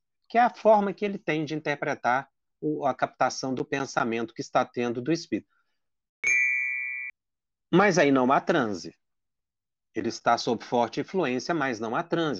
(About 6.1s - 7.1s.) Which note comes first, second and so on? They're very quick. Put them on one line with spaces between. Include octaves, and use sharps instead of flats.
C#7 D7 B6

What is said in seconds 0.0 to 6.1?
que é a forma que ele tem de interpretar o, a captação do pensamento que está tendo do espírito.